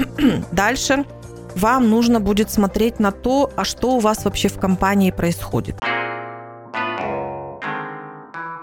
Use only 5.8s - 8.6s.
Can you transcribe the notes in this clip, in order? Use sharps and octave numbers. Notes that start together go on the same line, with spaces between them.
A#2 A#3 C4 E4 F#4 G#4
A2 B3 D4 F4 B4
C#2 F#2
D3 D#3 G#3 C4
E3